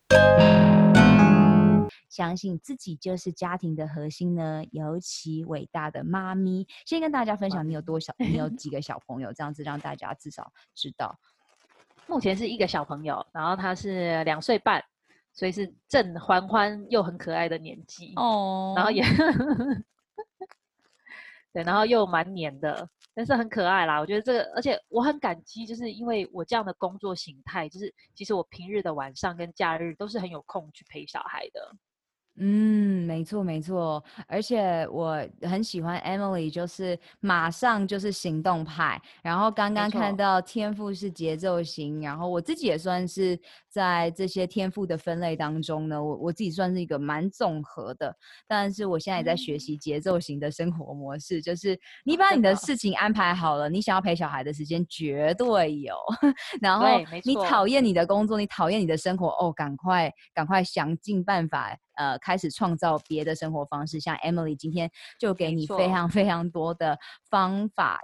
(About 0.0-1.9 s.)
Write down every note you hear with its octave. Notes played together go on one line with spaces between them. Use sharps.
G1 C5 D#5 G#5
E3 G#3 A#5
A#1 B2 F3 A3 F#5
G1 G2 G#4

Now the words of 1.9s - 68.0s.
相信自己就是家庭的核心呢？尤其伟大的妈咪，先跟大家分享你有多小，你有几个小朋友，这样子让大家至少知道。目前是一个小朋友，然后他是两岁半。所以是正欢欢又很可爱的年纪哦，然后也对，然后又蛮黏的，但是很可爱啦。我觉得这个，而且我很感激，就是因为我这样的工作形态，就是其实我平日的晚上跟假日都是很有空去陪小孩的。嗯，没错没错，而且我很喜欢 Emily，就是马上就是行动派。然后刚刚看到天赋是节奏型，然后我自己也算是在这些天赋的分类当中呢，我我自己算是一个蛮综合的。但是我现在也在学习节奏型的生活模式，嗯、就是你把你的事情安排好了，你想要陪小孩的时间绝对有。然后你讨厌你的工作，你讨厌你的生活，哦，赶快赶快想尽办法。呃，开始创造别的生活方式，像 Emily 今天 就给你非常非常多的方法。